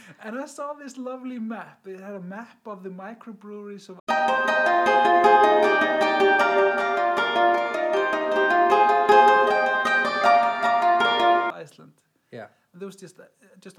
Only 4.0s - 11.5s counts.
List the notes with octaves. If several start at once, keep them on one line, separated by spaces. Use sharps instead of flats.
D#5 G5 A#5
C5
D#5 G5 A#5
F4
G#4 C5
F4
G#4 C5
D#4
G4 D5 G5
D#4
G4 D5 G5
G4
D5 F5 A#5
G4
D5 F5 A#5
F4
A#4 D5
F4
A#4 D5
D#4
G4 C5
D#4
G4 C5
F4
G#4 C5
F4
G#4 C5
C5
D#5 G5
C5
D#5 G5
D5
F5 A#5 D6
D5
F5 A#5 D6
F4
A#4 D5
F4